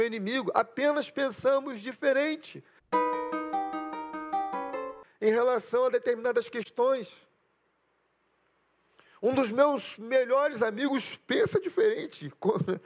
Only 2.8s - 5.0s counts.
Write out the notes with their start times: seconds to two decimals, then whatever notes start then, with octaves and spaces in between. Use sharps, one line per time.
2.92 D#4 B4
3.13 A#4
3.32 D#4
3.53 G4
3.73 D#4
3.93 A#4
4.13 D#4
4.33 G4
4.53 C#4 B4
4.73 A4 C5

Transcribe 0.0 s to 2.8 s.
meu inimigo. Apenas pensamos diferente